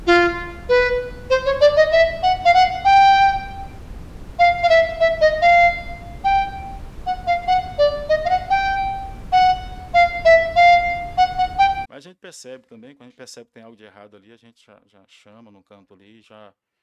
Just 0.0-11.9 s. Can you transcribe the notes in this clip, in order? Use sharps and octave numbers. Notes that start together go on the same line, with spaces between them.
F4
B4
C5
C#5
D5
D#5
E5
F#5
F5
F#5
G5
F5
F5
E5
E5
D#5
F5
G5
F#5
F5
F#5
D5
D#5
F5
F#5
G5
F#5
F5
E5
F5
F#5
F#5
G5